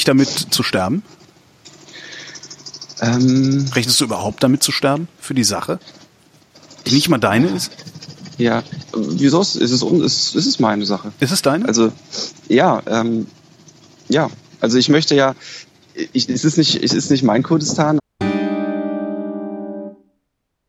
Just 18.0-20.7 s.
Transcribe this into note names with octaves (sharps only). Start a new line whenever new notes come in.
G3 G#3 D4 D#4 G4